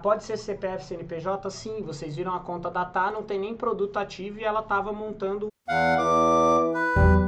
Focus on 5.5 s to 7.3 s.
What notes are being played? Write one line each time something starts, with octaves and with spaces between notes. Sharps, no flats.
E2 F5 F#5
E2 E3 D6
B4
E2 F#3 G3